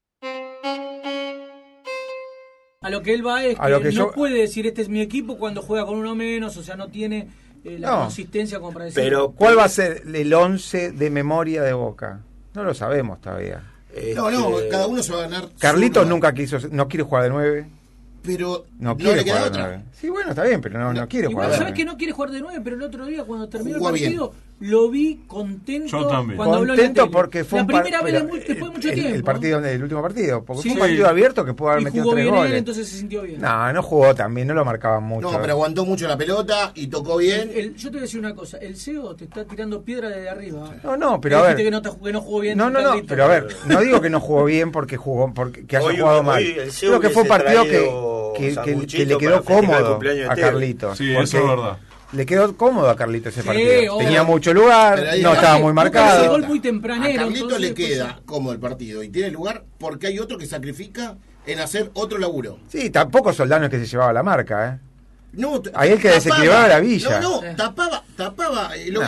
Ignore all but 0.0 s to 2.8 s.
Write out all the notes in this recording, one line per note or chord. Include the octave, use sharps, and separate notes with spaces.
C4
C#4
C#4
C5